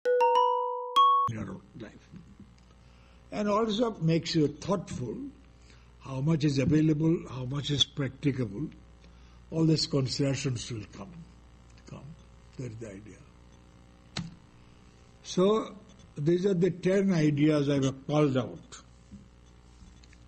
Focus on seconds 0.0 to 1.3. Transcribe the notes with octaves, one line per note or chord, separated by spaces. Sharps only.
B4
A#5
B5
C#6